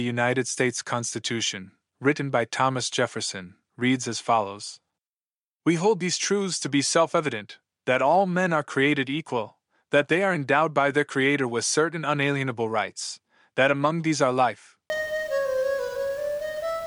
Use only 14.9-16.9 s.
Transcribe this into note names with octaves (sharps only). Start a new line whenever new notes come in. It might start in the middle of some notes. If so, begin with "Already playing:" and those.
Already playing: D#5
C#5
C5
C#5
B4
C#5
D5
D#5
E5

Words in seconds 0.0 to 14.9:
United States Constitution, written by Thomas Jefferson, reads as follows We hold these truths to be self evident that all men are created equal, that they are endowed by their Creator with certain unalienable rights, that among these are life,